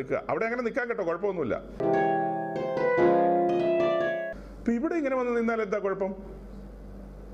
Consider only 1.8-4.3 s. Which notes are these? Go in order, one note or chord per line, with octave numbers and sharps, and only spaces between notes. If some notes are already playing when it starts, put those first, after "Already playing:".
Already playing: C3 E3 G#3 G4
C#5
C5
B4
F3 G#3 C#4
D#5
E5
D5
C#5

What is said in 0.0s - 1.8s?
നിൽക്കുക. അവിടെ അങ്ങനെ നിൽക്കാൻ കേട്ടോ കുഴപ്പമൊന്നുമില്ല.